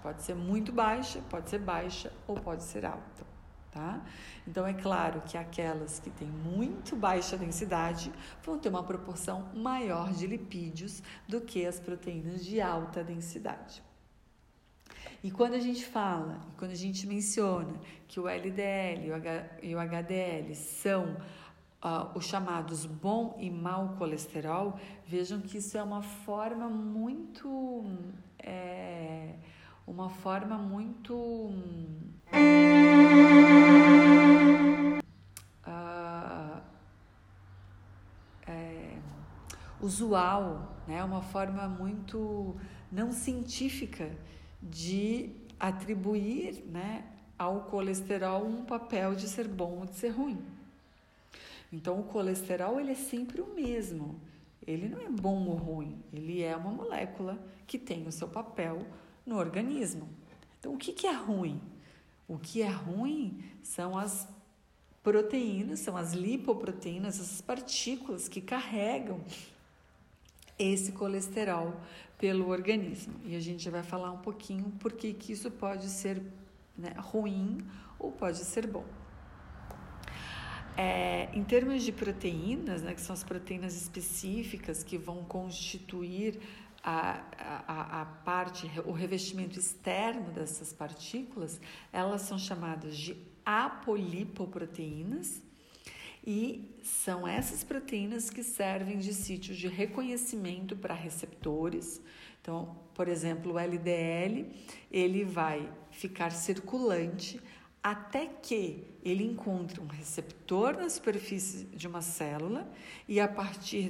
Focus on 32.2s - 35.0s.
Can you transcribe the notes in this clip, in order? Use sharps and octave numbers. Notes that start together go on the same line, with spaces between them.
F3 D4